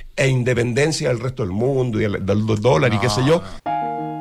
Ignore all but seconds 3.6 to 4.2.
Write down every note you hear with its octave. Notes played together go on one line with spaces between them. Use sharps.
D#3 F5 G#5
A#3
D#3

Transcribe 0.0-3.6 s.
e independencia del resto del mundo y el, del, del dólar y qué sé yo,